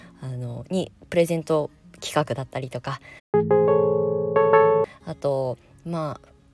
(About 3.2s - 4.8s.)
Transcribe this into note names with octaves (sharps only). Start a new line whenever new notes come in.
G#2 E3 A3 G#4
G#4 C5
A4 C#5
A4 C#5
A4 C#5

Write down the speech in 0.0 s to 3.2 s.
あのにプレゼント企画だったりとか